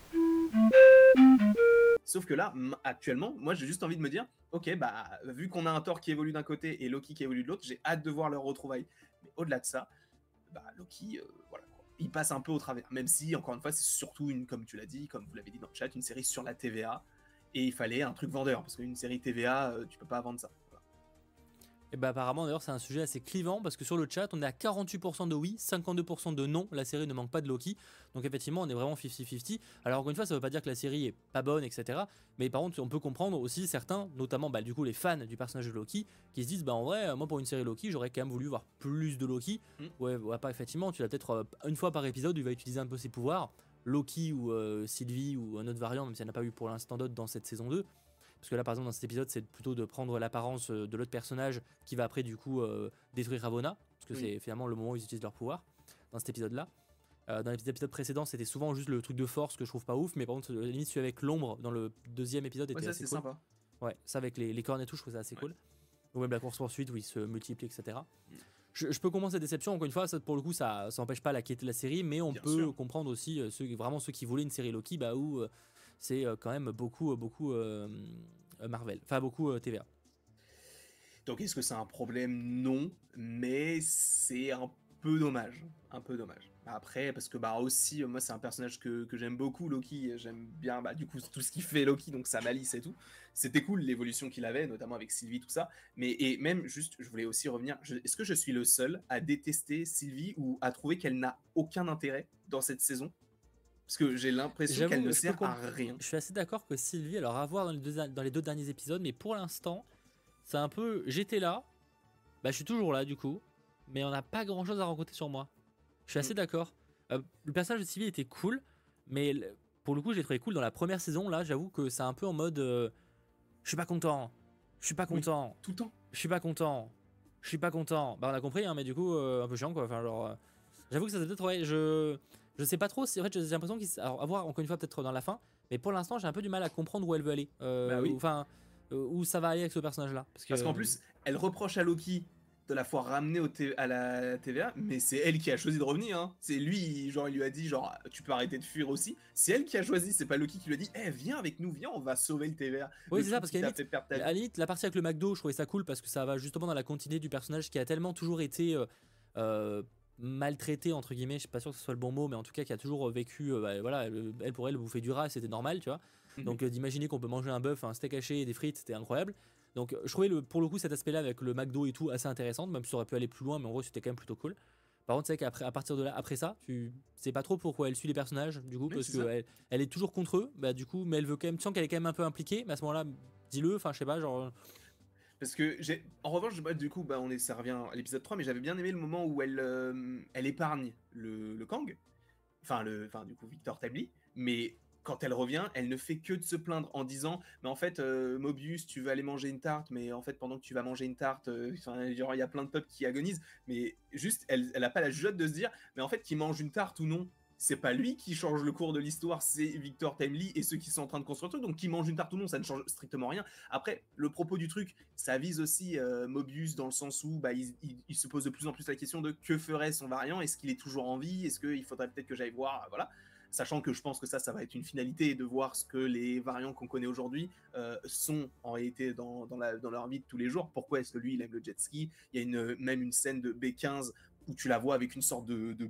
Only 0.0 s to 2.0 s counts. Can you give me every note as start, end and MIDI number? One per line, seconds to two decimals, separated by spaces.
0.13 0.45 64
0.52 0.68 57
0.72 1.11 72
1.16 1.35 60
1.39 1.51 56
1.56 1.94 70